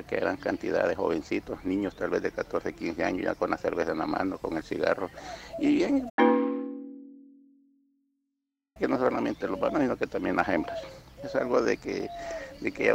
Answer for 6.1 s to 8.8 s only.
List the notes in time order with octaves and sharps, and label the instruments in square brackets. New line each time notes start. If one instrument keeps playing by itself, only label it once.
[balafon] A#3 C#4 D#4 F4 B4